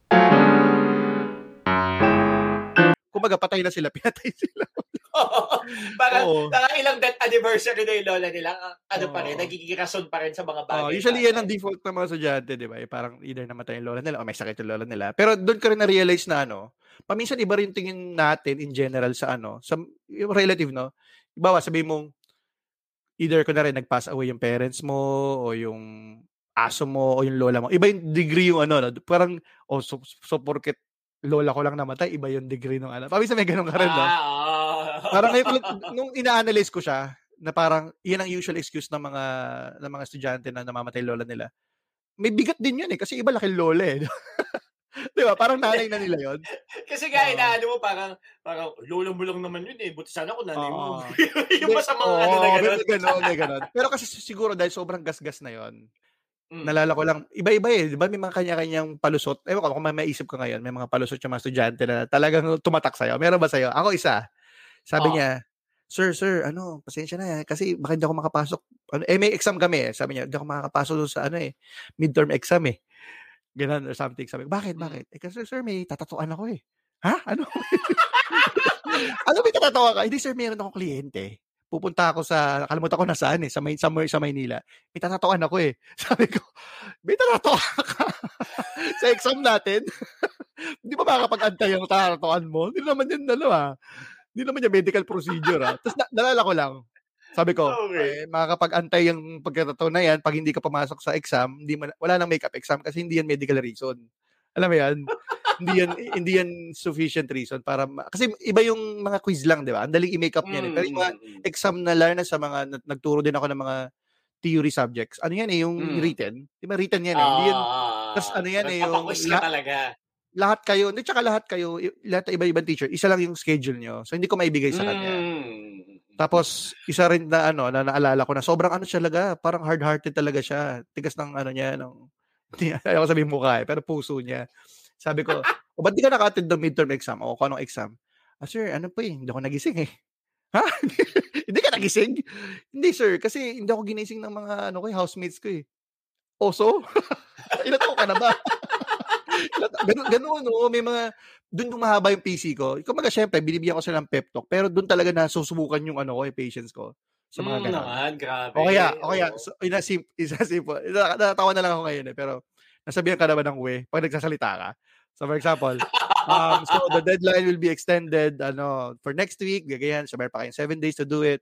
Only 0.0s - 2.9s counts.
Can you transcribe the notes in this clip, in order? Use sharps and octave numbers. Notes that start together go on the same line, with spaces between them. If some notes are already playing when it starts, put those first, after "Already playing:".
F3 F#3 A3 C#5 F5 G#5
D3 G3 G#3 B3 C#4 D4
F#2
G1 G#3 E4 C#5 G5 E7
E3 F3 D4 F#6 G6 E7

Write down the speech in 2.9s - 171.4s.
kumbaga patay na sila, pinatay sila. Parang, Oo. ilang death anniversary na yung lola nila, ano Oo. pa rin, nagiging rason pa rin sa mga bagay. Oh, usually yan ang default ng mga estudyante, di ba? Eh, parang either namatay yung lola nila o may sakit yung lola nila. Pero doon ka rin na-realize na ano, paminsan iba rin tingin natin in general sa ano, sa yung relative, no? Ibawa, sabi mong, either ko na rin nag-pass away yung parents mo o yung aso mo o yung lola mo. Iba yung degree yung ano, no? parang, oh, so, so porket lola ko lang namatay, iba yung degree ng ano. Paminsan may ganun ka rin, no? Ah, parang ngayon, nung ina-analyze ko siya, na parang, yan ang usual excuse ng mga ng mga estudyante na namamatay lola nila. May bigat din yun eh, kasi iba laki lola eh. Di ba? Parang nanay na nila yon. Kasi nga, uh, inaano mo, parang, parang, lola mo lang naman yun eh. Buti sana kung nanay mo. Uh, yung masamang oh, ano na gano'n. Gano'n, gano'n. Pero kasi siguro dahil sobrang gasgas na yon mm. nalala ko lang, iba-iba eh. Di ba may mga kanya-kanyang palusot? Ewan ko, kung may maisip ko ngayon, may mga palusot yung mga estudyante na talagang tumatak sa'yo. Meron ba sa'yo? Ako isa. Sabi oh. niya, Sir, sir, ano, pasensya na eh. Kasi baka hindi ako makapasok. Ano, eh, may exam kami eh. Sabi niya, hindi ako makakapasok doon sa ano eh, midterm exam eh. Ganun or something. Sabi bakit, mm. bakit? Eh, kasi sir, may tatatuan ako eh. Ha? Ano? ano may tatatawa ka? Hindi sir, meron akong kliyente. Pupunta ako sa, kalimutan ko na saan eh, sa, may, somewhere sa Maynila. May tatatuan ako eh. Sabi ko, may tatatuan ka sa exam natin? Hindi ba makakapag-antay yung tatatuan mo? Hindi naman yun ano ah. Hindi naman niya medical procedure, ha? Tapos na- nalala ko lang, sabi ko, Okay. eh, makakapag-antay yung pagkatotoo na yan pag hindi ka pumasok sa exam, hindi man, wala nang makeup exam kasi hindi yan medical reason. Alam mo yan? hindi yan hindi yan sufficient reason para ma- kasi iba yung mga quiz lang, 'di ba? Ang daling i-makeup niyan. Eh. Pero yung mga Mm, exam na lalo na sa mga nag- nagturo din ako ng mga theory subjects. Ano yan eh, yung Mm. written. Di ba written yan eh? Hindi yan, Ah, tas ano yan eh, yung ka la- talaga. Lahat kayo, hindi tsaka lahat kayo, lahat ng iba-ibang teacher, isa lang yung schedule nyo. So hindi ko maibigay sa kanya. Mm. Tapos, isa rin na ano, na naalala ko na sobrang ano siya talaga, parang hard-hearted talaga siya. Tigas ng ano niya, ng, ayaw ko sabihin mukha eh, pero puso niya. Sabi ko, o ba't di ka naka-attend ng midterm exam? O kung anong exam? Ah, sir, ano po eh, hindi ako nagising eh. Ha? hindi ka nagising? Hindi, sir, kasi hindi ako ginising ng mga ano ko, eh, housemates ko eh. Oso? Ilan taon ka na ba? Ganun, ganun, no? May mga, doon mahaba yung PC ko. Kumaga, syempre, binibigyan ko sila ng pep talk, pero doon talaga nasusubukan yung ano ko, yung patience ko sa mga Mm, ganun. naman, grabe. O kaya, o kaya, so, ina sim, isa simple. Na- Natatawa na lang ako ngayon eh, pero nasabihan ka naman ng we pag nagsasalita ka. So for example, um, so the deadline will be extended ano for next week, gagayan, so meron pa kayong seven days to do it.